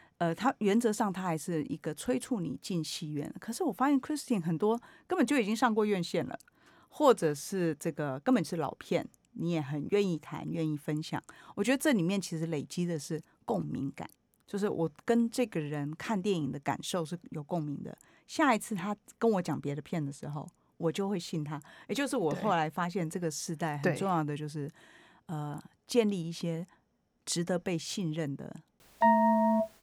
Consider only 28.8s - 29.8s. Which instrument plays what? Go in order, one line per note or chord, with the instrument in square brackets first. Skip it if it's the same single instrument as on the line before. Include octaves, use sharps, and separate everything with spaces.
[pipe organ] A3 [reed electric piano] A#5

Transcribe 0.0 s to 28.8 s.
呃，他原则上他还是一个催促你进戏院。可是我发现 Christine 很多根本就已经上过院线了，或者是这个根本是老片。你也很愿意谈，愿意分享。我觉得这里面其实累积的是共鸣感，就是我跟这个人看电影的感受是有共鸣的。下一次他跟我讲别的片的时候，我就会信他。也就是我后来发现，这个时代很重要的就是，呃，建立一些值得被信任的